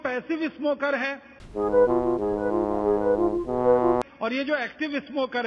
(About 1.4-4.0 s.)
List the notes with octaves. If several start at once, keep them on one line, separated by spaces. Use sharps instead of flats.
G#2 G#4
B4
B2 F4
F4
G#2 G#4
B4
F4
F4
G#4
B4
F4
F4
B2 G#4
B4
F4